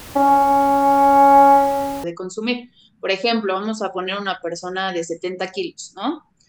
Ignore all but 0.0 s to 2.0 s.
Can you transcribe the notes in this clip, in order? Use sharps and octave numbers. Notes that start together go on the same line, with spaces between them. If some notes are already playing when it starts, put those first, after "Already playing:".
C#4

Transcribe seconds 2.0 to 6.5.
de consumir. Por ejemplo, vamos a poner una persona de 70 kilos, ¿no?